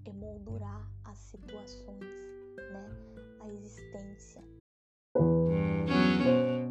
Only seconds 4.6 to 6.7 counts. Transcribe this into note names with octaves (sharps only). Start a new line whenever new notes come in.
E2 B4
G2
F#3 B3 C#4
B2 C5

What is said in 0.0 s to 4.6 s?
emoldurar as situações, né? A existência,